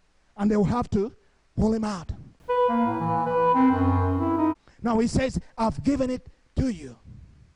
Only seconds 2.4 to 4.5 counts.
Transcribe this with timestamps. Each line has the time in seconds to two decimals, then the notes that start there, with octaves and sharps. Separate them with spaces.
2.49 B4
2.69 A#3
2.86 A2
3.00 E3
3.26 B4
3.55 C4
3.70 F#2
4.18 E4
4.38 D#4